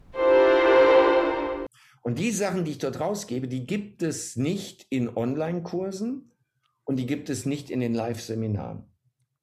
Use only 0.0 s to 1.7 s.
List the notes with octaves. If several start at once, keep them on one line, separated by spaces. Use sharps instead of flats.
D4 E4 F4 G4 A#4 C5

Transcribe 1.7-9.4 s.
Und die Sachen, die ich dort rausgebe, die gibt es nicht in Online-Kursen und die gibt es nicht in den Live-Seminaren.